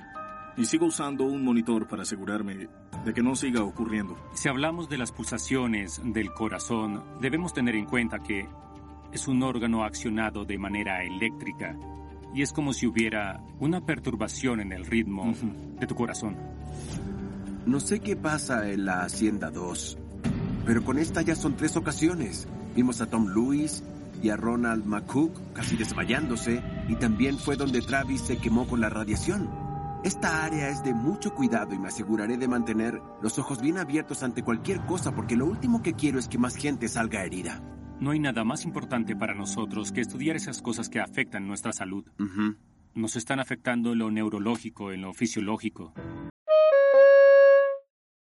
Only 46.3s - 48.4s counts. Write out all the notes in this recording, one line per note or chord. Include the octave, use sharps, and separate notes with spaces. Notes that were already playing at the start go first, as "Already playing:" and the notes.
D#5
C#5
C#5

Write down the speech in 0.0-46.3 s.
Y sigo usando un monitor para asegurarme de que no siga ocurriendo. Si hablamos de las pulsaciones del corazón, debemos tener en cuenta que es un órgano accionado de manera eléctrica y es como si hubiera una perturbación en el ritmo de tu corazón. No sé qué pasa en la Hacienda 2, pero con esta ya son tres ocasiones. Vimos a Tom Lewis y a Ronald McCook casi desmayándose y también fue donde Travis se quemó con la radiación. Esta área es de mucho cuidado y me aseguraré de mantener los ojos bien abiertos ante cualquier cosa porque lo último que quiero es que más gente salga herida. No hay nada más importante para nosotros que estudiar esas cosas que afectan nuestra salud. Nos están afectando en lo neurológico, en lo fisiológico.